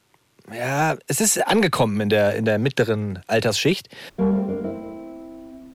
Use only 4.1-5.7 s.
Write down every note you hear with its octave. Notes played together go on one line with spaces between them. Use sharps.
G3 A#3
A3 C4
A#3 D4
C4 E4